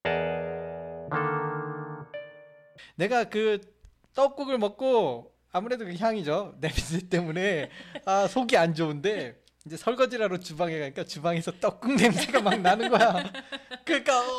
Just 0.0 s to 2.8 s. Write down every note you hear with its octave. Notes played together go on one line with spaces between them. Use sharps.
E2 G#4 A#4 D#5 F#5 A5
D3 D#3 A#3 A4
D5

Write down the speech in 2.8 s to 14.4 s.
내가 그 떡국을 먹고 아무래도 그 향이죠. 냄새 때문에 아 속이 안 좋은데 이제 설거지를 하러 주방에 가니까 주방에서 떡국 냄새가 막 나는 거야. 그러니까